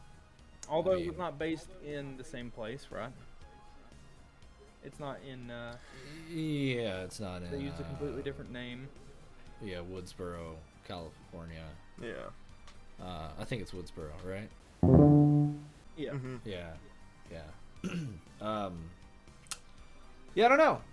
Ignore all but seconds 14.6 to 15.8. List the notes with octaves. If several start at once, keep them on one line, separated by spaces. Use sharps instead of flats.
F2
C3
E2
D3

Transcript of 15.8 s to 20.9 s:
Yeah. hmm Yeah, yeah. um, yeah, I don't know.